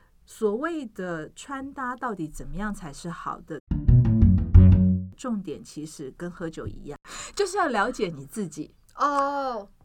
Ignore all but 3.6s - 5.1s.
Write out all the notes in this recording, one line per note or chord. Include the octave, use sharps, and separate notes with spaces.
D3
B2
A2
F#2
E2
F#2
F#2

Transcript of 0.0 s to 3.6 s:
所谓的穿搭到底怎么样才是好的？